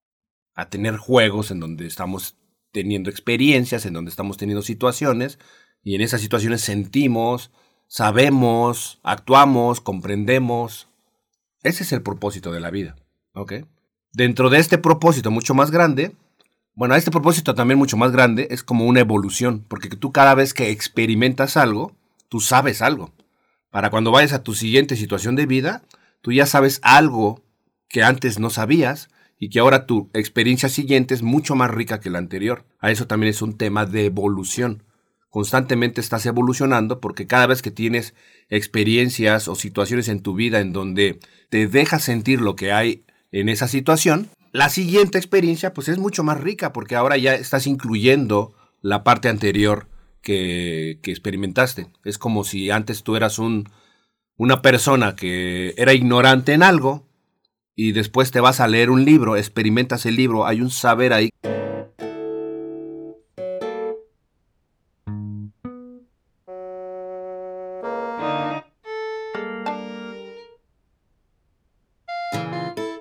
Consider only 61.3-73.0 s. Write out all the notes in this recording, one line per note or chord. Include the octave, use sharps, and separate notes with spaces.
G#2 C#3 E3 G3 A3 A#3
D2 E4 A4 F#5
F#3
G3 A#3 F#4 A4
G#2
B3
F#3
C#2 A#3
D3 D#4 F4
A4
G3 G#3 A#3
D4 A#4 A5
F5
A#2 C#3 E3
F4
E4 A4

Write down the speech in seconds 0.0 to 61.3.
a tener juegos en donde estamos teniendo experiencias, en donde estamos teniendo situaciones, y en esas situaciones sentimos, sabemos, actuamos, comprendemos. Ese es el propósito de la vida. ¿Ok? Dentro de este propósito mucho más grande, bueno, este propósito también mucho más grande es como una evolución, porque tú cada vez que experimentas algo, tú sabes algo. Para cuando vayas a tu siguiente situación de vida, tú ya sabes algo que antes no sabías y que ahora tu experiencia siguiente es mucho más rica que la anterior. A eso también es un tema de evolución. Constantemente estás evolucionando porque cada vez que tienes experiencias o situaciones en tu vida en donde te dejas sentir lo que hay en esa situación, la siguiente experiencia pues es mucho más rica porque ahora ya estás incluyendo la parte anterior que, que experimentaste. Es como si antes tú eras un, una persona que era ignorante en algo y después te vas a leer un libro, experimentas el libro, hay un saber ahí